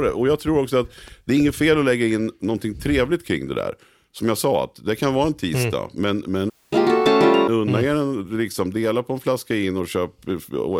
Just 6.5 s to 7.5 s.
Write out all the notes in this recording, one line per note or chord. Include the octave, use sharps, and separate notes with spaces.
G#3 A#3 F4 G4
F#4 A4
A3 C#4 C5 A5
G3 F4
A#5